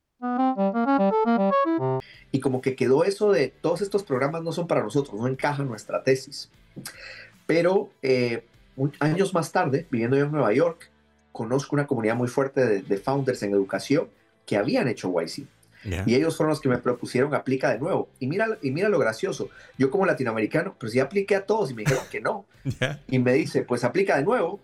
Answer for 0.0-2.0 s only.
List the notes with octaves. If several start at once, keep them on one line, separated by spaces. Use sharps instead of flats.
B3
C4
G3
A#3
C#4
G3
A4
A#3
G3
C#5
E4
C3